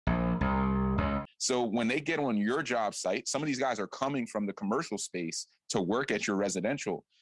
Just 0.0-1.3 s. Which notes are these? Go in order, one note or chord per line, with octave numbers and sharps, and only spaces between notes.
A#1
C2
C#2